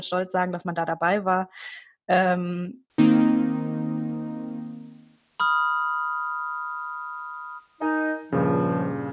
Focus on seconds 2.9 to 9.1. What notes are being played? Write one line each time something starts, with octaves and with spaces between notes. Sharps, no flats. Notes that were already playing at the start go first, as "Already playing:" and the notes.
D#3 A#3 C4 D#4
B5 D#6 F6
D#4 A#4 D#5 G#5
C#2 G2 A#2 C#3 F3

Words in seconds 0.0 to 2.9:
Stolz sagen, dass man da dabei war. Ähm,